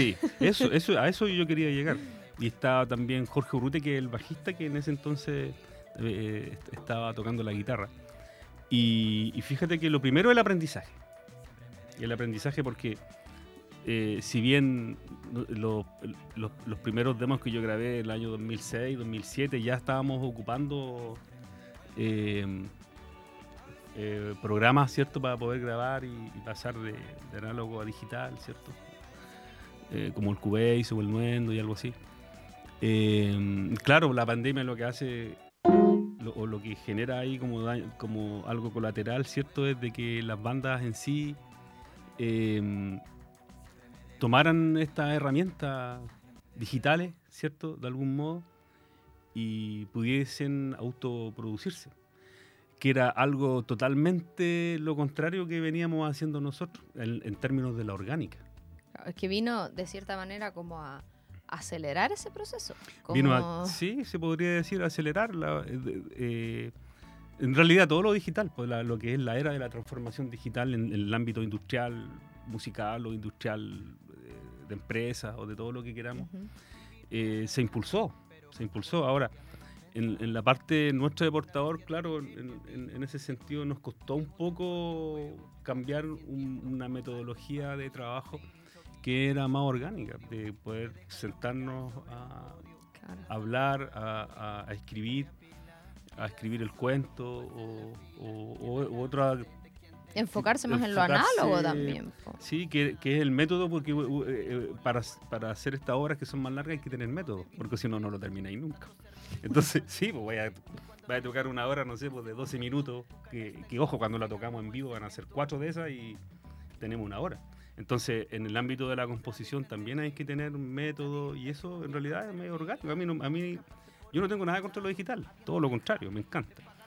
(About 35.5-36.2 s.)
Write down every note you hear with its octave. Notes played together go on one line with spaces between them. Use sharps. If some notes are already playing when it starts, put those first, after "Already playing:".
F#3 G#3 F4